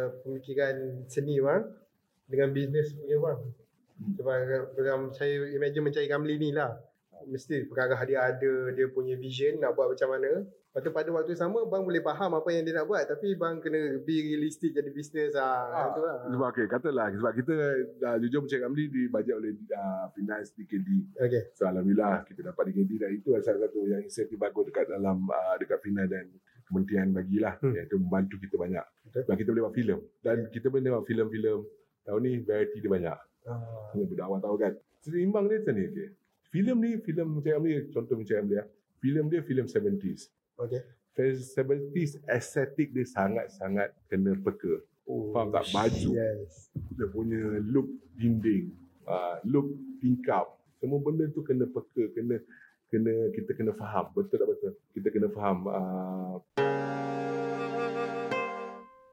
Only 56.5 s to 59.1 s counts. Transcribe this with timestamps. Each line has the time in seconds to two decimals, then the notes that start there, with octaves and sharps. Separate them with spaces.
56.57 C#3 G3 A#3
58.31 C5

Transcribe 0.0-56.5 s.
pemikiran seni bang dengan bisnes punya bang? Sebab dalam saya imagine mencari Kamli ni lah. Mesti perkara dia ada dia punya vision nak buat macam mana. Lepas tu pada waktu sama bang boleh faham apa yang dia nak buat tapi bang kena be realistic jadi bisnes lah. Ah, Itu lah. Sebab okay, katalah sebab kita uh, jujur Mencik Ramli dibajet oleh uh, Finance DKD. Okay. So Alhamdulillah kita dapat DKD dan itu salah satu yang insentif bagus dekat dalam uh, dekat Finance dan kementerian bagilah Hmm. iaitu membantu kita banyak. Betul. Sebab kita boleh buat filem dan kita boleh tengok filem-filem tahun ni variety dia banyak. Ah, budak awal tahu kan. Seimbang dia macam ni. Okay. Filem ni, filem Mencik Ramli, contoh Mencik Ramli ya. Filem dia filem 70s. okay. 70s estetik dia sangat-sangat kena peka. Oh, Faham tak? Baju. Yes. dia punya look dinding, uh, look tingkap. Semua benda tu kena peka, kena kena kita kena faham. Betul tak betul? Kita kena faham uh,